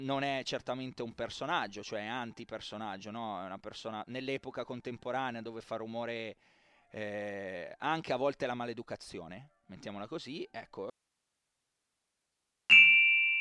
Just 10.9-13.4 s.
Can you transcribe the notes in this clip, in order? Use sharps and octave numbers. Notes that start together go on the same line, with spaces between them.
D7 E7 F7